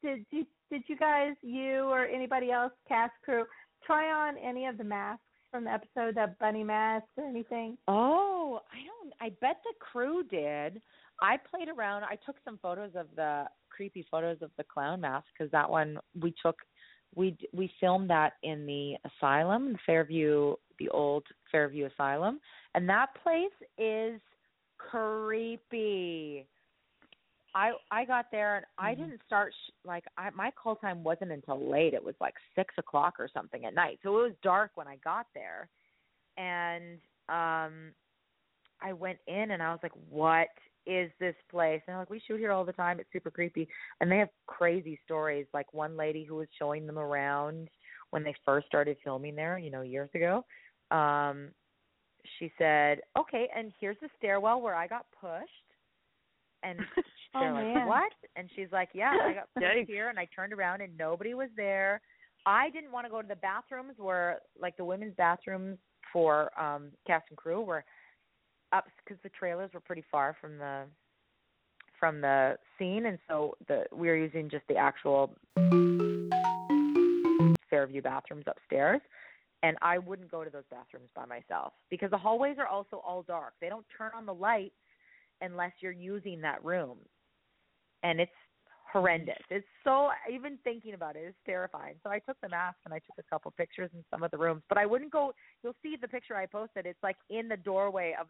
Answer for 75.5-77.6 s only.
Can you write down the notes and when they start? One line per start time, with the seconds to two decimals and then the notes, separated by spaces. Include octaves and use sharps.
75.57 F3
75.72 F4
76.00 G#4
76.32 F#5
76.44 A#5
76.70 D4
76.95 F4
77.25 E4
77.39 E3